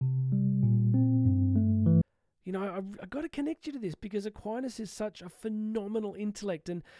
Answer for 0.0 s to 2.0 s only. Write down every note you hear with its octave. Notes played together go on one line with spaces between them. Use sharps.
C3
G3
A#2
C4
G2
A3
E3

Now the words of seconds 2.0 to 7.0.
You know, I've, I've, got to connect you to this because Aquinas is such a phenomenal intellect, and